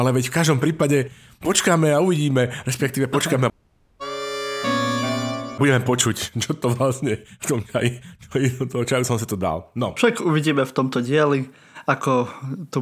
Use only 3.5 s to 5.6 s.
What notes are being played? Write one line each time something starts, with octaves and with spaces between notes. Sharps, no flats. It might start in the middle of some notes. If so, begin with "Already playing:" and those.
C#3 D5
A#2 B3 C#4 C#5
C3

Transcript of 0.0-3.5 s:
ale veď v každom prípade počkáme a uvidíme, respektíve počkáme